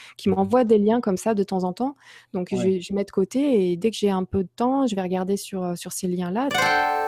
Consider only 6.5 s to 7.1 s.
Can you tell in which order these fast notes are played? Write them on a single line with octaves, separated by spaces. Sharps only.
D5 F#5 C5 A4 G5